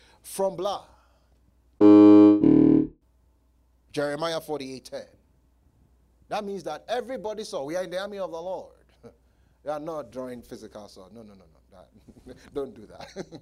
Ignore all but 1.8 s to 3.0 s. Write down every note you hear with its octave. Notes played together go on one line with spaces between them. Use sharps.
G#2
D#1